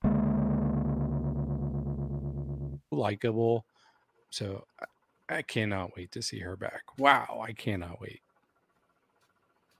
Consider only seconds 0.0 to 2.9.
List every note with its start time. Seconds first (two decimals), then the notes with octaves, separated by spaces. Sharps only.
0.04 C#2 D3 G#3 A#3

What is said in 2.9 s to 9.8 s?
likable. So I, I cannot wait to see her back. Wow, I cannot wait.